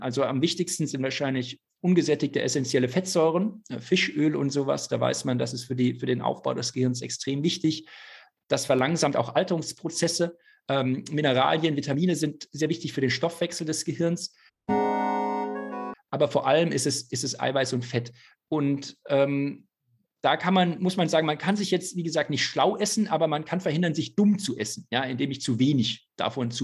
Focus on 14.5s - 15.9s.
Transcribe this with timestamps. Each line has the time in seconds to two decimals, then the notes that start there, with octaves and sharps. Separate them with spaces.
14.69 G#3 C4 D4 F#5 A#5
15.54 C#5
15.71 F#4 B4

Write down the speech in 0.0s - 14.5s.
Also am wichtigsten sind wahrscheinlich ungesättigte essentielle Fettsäuren, äh, Fischöl und sowas. Da weiß man, das ist für, die, für den Aufbau des Gehirns extrem wichtig. Das verlangsamt auch Alterungsprozesse. Ähm, Mineralien, Vitamine sind sehr wichtig für den Stoffwechsel des Gehirns.